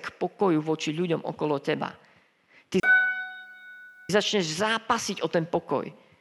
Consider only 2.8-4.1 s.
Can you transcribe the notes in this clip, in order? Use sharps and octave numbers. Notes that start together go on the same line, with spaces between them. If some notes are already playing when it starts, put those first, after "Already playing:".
F#5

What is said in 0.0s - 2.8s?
k pokoju voči ľuďom okolo teba. Ty